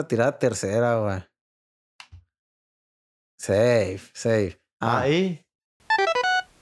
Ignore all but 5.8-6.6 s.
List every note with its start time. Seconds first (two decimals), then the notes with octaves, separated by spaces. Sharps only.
5.90 A5
5.98 G4
6.07 E5
6.15 B4
6.24 F#5